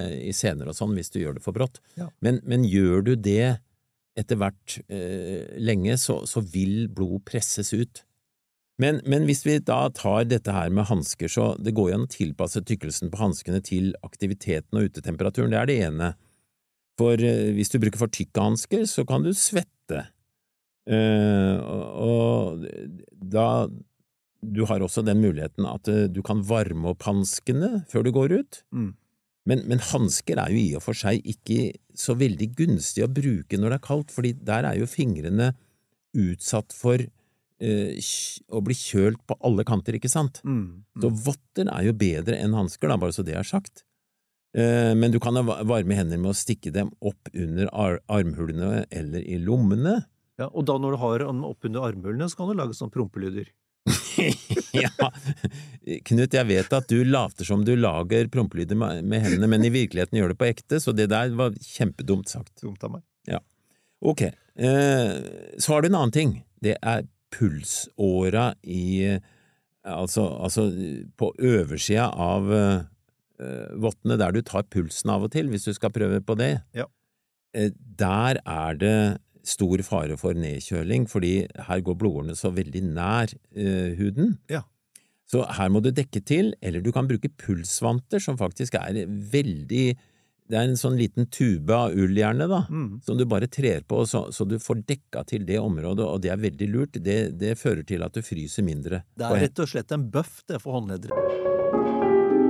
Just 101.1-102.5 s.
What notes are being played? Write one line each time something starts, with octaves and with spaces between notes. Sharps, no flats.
C5
F#4 A#4 C#5 D5
C#5
C#5
A#3 C#4 F4 G#4
G4
C4 D#4 G#4